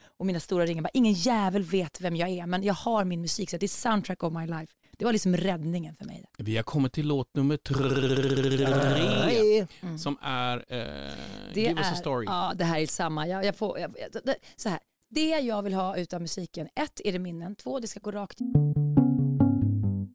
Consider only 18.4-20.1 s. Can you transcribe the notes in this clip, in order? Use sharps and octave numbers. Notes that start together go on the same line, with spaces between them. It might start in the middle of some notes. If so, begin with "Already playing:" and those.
Already playing: A#3 C4
D3
D3
C#3 B3 C#4
C#3
G#2 B3 C#4
G#2
G2